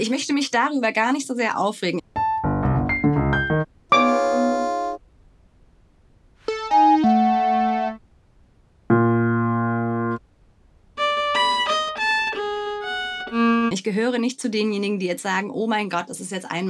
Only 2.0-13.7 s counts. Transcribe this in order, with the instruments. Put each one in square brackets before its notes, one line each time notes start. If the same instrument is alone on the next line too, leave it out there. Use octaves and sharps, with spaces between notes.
[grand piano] A5
G1
C2
G1
C7
D3
C#2
G6
D#3
[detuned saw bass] B3 [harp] D#4 G#4 C#5 [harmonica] F4 [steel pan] D6
[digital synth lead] A4
[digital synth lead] D#4 [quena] G#5
[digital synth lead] A3 [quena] F#5
[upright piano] A#2
[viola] D5
B5
D#5
A5
G#4
F#5
A#3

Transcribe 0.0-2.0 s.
Ich möchte mich darüber gar nicht so sehr aufregen.